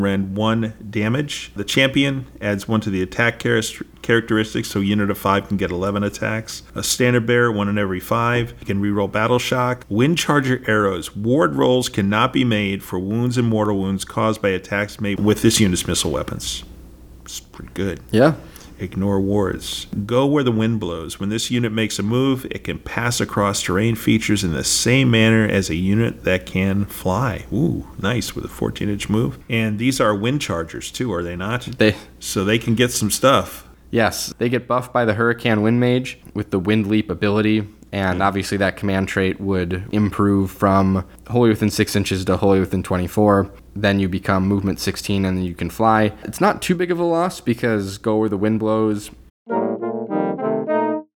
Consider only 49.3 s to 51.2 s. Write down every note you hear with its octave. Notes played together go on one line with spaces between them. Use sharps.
A2 G3 A#3 A#4
A#2 A3 F4
F2 D#3 G3 A#3 D#4
C3 D#3 A3 C4
A#2 A3 D#4